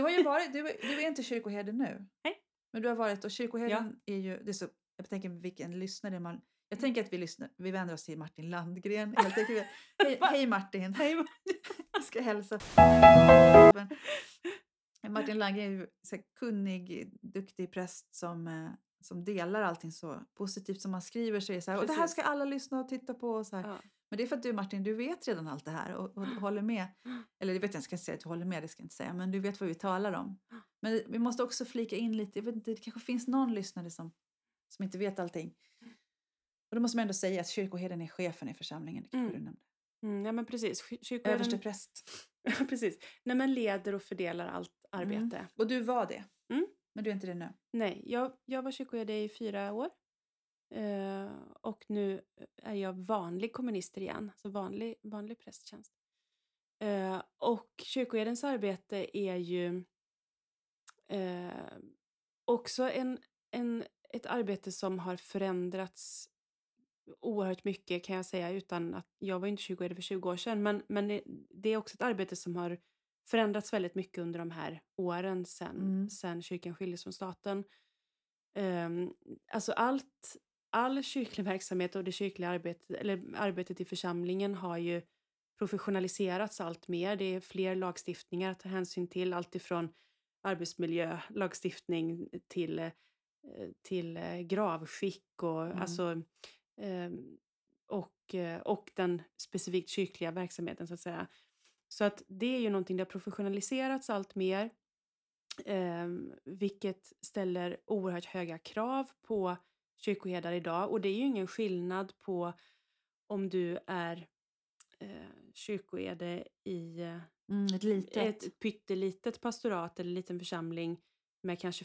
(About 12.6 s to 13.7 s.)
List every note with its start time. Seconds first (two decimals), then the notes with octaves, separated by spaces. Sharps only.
12.78 E2 E5 G#5
13.02 E5 G#5
13.15 E3
13.28 C5 E5
13.54 E4 G#4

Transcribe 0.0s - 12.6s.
har ju varit, du, du är inte kyrkoherde nu. Nej. Men du har varit och kyrkoherden är ju... Det är så, jag tänker vilken lyssnare man... Jag tänker att vi, lyssnar, vi vänder oss till Martin Landgren. Helt enkelt. hej, hej Martin! Hej, Jag ska hälsa.